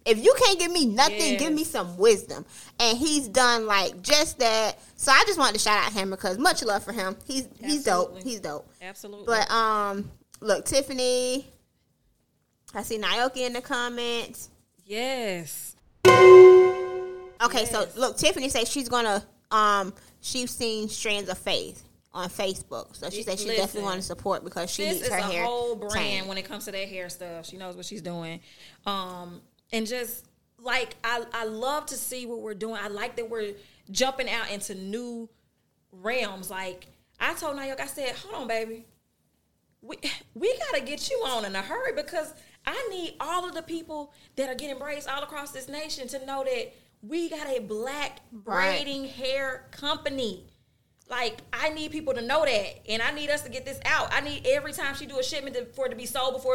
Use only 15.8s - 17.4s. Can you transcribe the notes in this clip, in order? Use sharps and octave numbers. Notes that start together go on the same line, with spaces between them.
F#4 C5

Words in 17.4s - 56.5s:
Okay, so look, Tiffany says she's gonna um she's seen Strands of Faith on Facebook. So she said she Listen. definitely want to support because she needs is her a hair. whole brand tamed. when it comes to that hair stuff. She knows what she's doing, um, and just like I, I love to see what we're doing. I like that we're jumping out into new realms. Like I told Nyoka, I said, "Hold on, baby, we we got to get you on in a hurry because I need all of the people that are getting braids all across this nation to know that we got a black Right. braiding hair company." Like I need people to know that, and I need us to get this out. I need every time she do a shipment to, for it to be sold before